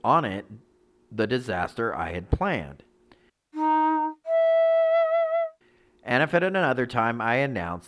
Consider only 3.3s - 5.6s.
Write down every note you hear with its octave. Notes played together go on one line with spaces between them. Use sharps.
D#4
E5